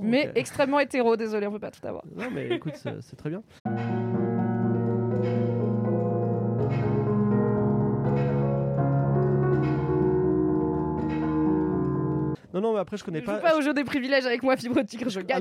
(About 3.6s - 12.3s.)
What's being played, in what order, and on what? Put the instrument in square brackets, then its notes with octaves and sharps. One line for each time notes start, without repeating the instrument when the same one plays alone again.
[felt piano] A#2 F#5
F#3
A#2
F#3 F#5
A#2
A#4
F#3
A#2 B4
A#2
A#4
G#3
F3 B4
A#2
A#4
A#2
C#2 G#4
C#2
G#4
G#3
B2 A#4
C#2
C#2
C#2 B4
C#2
C#5
F3
C#3 F4
C#2
F#4
C#2
F#4
D#2 F4
D#2
F#4
F#3
D#3
D#2
A#4
D#2
D#2 A#4
D#2
F#3
C#3
D#2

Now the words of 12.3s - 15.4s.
Non, non, mais après, je connais Ne pas. joue pas au jeu des privilèges avec moi, Fibre Tigre, je Ah gagne.